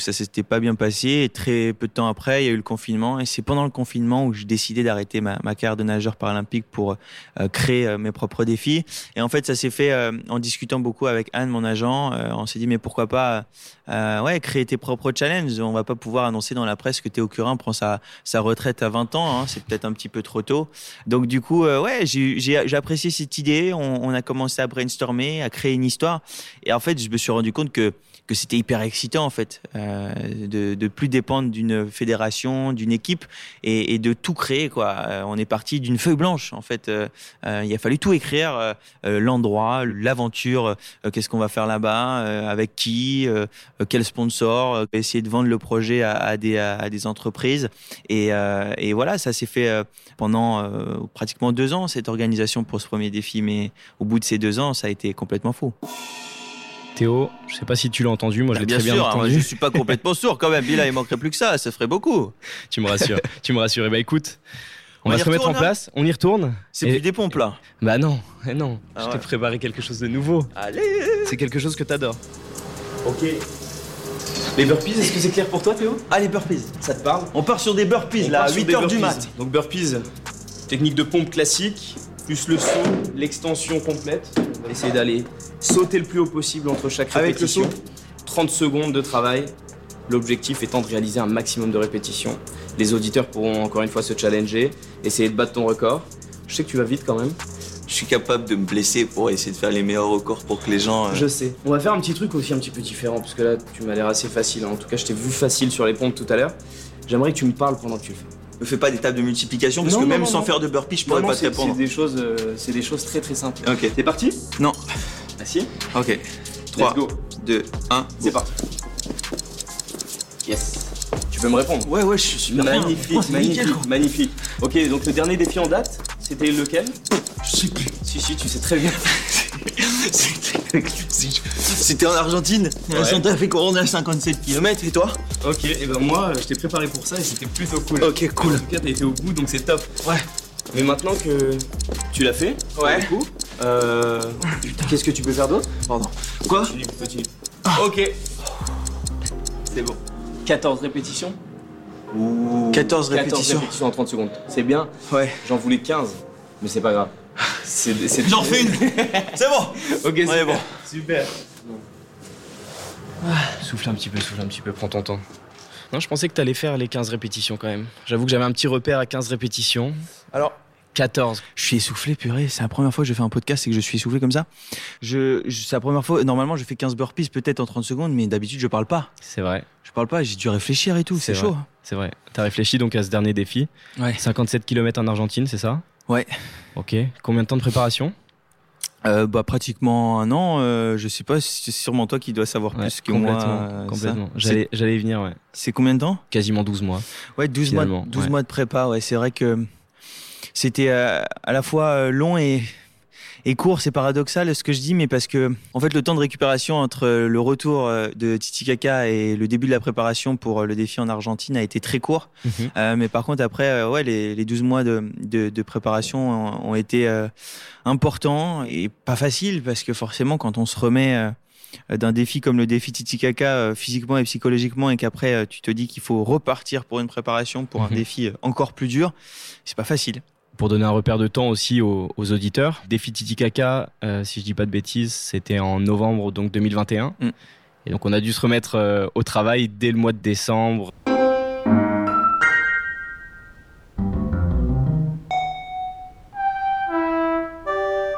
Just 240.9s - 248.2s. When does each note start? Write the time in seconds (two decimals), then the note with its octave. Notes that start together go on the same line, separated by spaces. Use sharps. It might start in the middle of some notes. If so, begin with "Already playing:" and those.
241.06 C4
241.66 G#2
242.07 E6
242.41 F6 G6 A#6 C7
243.98 G2
244.13 D2
244.33 F2
244.51 B1
244.69 C3
244.86 D#3
245.31 F#5
246.35 G5
246.89 E4
247.66 G4 D5